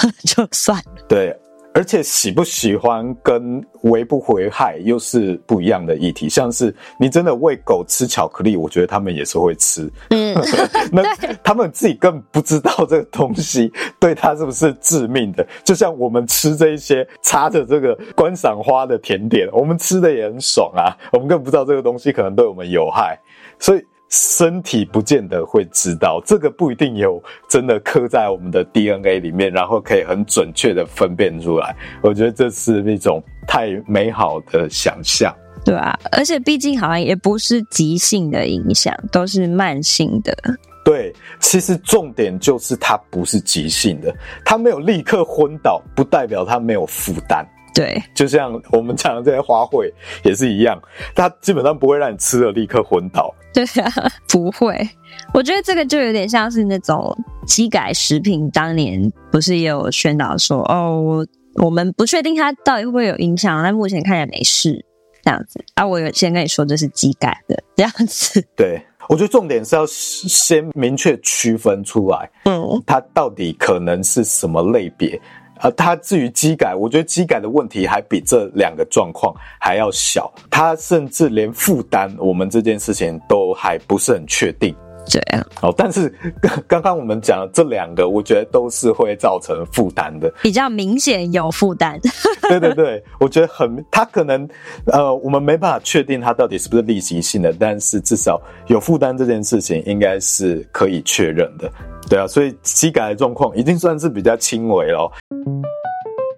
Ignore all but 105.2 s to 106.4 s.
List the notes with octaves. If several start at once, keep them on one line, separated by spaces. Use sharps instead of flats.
C#4
C#3
D5
F#5
A4
C5